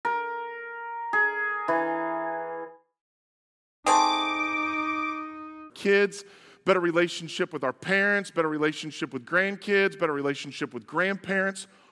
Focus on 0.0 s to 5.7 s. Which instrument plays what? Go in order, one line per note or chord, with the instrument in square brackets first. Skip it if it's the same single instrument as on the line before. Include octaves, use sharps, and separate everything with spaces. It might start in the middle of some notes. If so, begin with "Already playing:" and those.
[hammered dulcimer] A#4
G#4
E3
[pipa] A3 C4 G#4 [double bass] D#4 [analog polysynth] D6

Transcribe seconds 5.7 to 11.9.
kids better relationship with our parents, better relationship with grandkids, better relationship with grandparents.